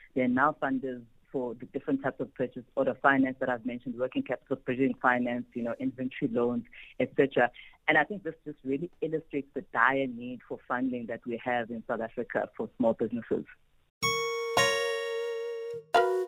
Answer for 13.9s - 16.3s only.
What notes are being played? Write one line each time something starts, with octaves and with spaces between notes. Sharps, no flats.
A#4 C#6
F4 C#5 A#5
F#4 A#4 B4 F5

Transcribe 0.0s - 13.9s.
There are now funders for the different types of purchase order finance that I've mentioned, working capital bridging finance, you know, inventory loans, etc. And I think this just really illustrates the dire need for funding that we have in South Africa for small businesses.